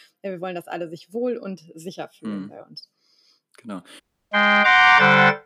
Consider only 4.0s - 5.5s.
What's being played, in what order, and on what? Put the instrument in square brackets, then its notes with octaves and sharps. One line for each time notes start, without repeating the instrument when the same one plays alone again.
[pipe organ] G#3 G5 C6
F#5 A#5 C6 D6 G6
D3 G3 C5 F#5 G5 A6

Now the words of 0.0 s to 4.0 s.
Wir wollen, dass alle sich wohl und sicher fühlen mhm. bei uns. Genau.